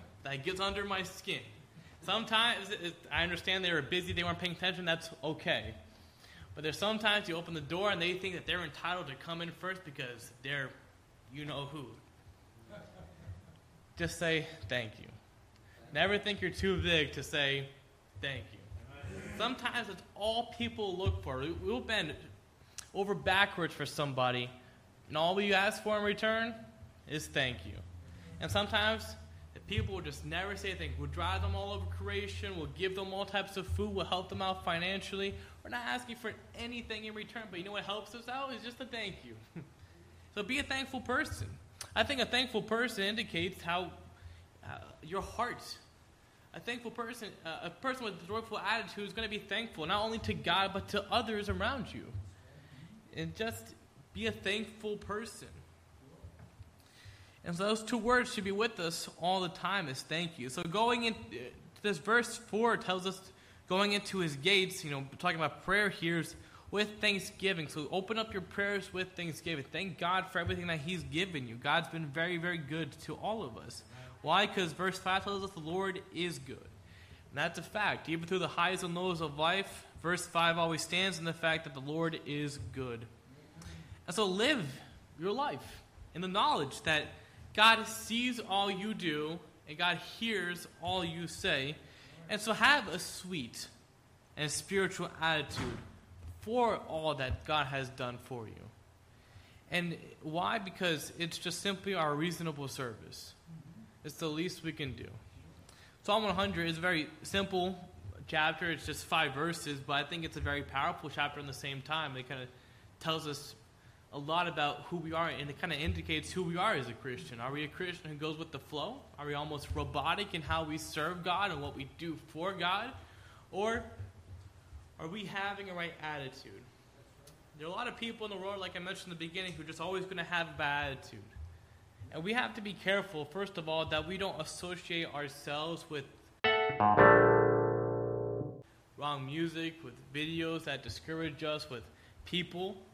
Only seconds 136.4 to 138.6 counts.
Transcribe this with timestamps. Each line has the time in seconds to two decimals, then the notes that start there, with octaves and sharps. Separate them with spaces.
136.44 A4 E5 F#5
136.80 G#2
136.97 A#1 D3 G3 A3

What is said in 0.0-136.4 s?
That gets under my skin. Sometimes it, I understand they were busy, they weren't paying attention, that's okay. But there's sometimes you open the door and they think that they're entitled to come in first because they're you know who. Just say thank you. Never think you're too big to say thank you. Sometimes it's all people look for. We'll bend over backwards for somebody, and all we ask for in return is thank you. And sometimes the people will just never say anything. We'll drive them all over creation, we'll give them all types of food, we'll help them out financially. We're not asking for anything in return, but you know what helps us out is just a thank you. so be a thankful person. I think a thankful person indicates how uh, your heart a thankful person, uh, a person with a joyful attitude is going to be thankful not only to God but to others around you and just be a thankful person. And so those two words should be with us all the time is thank you. So going in this verse 4 tells us going into his gates, you know, talking about prayer here is with thanksgiving. So open up your prayers with thanksgiving. Thank God for everything that he's given you. God's been very, very good to all of us. Why? Because verse 5 tells us the Lord is good. And that's a fact. Even through the highs and lows of life, verse 5 always stands in the fact that the Lord is good. And so live your life in the knowledge that God sees all you do and God hears all you say. And so have a sweet and spiritual attitude for all that God has done for you. And why? Because it's just simply our reasonable service. It's the least we can do. Psalm 100 is a very simple chapter. It's just five verses, but I think it's a very powerful chapter in the same time. It kind of tells us a lot about who we are, and it kind of indicates who we are as a Christian. Are we a Christian who goes with the flow? Are we almost robotic in how we serve God and what we do for God? Or are we having a right attitude? There are a lot of people in the world, like I mentioned in the beginning, who are just always going to have a bad attitude. And we have to be careful, first of all, that we don't associate ourselves with